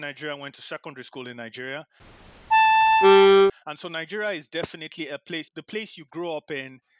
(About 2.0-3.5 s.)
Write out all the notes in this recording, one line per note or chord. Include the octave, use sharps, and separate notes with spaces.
A5
G3